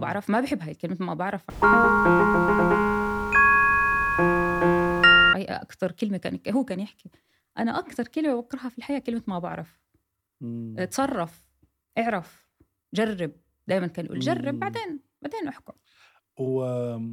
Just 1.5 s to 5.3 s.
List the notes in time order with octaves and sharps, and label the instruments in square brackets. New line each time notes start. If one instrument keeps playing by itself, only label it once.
[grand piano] G#3 [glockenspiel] A#5 C#6 F6
[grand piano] A#3
G#3
F3
G#3
F3
G#3
F3
G#3
[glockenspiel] C#6 G#6 D#7
[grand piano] F3
F3
[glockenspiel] F6 A#6 F7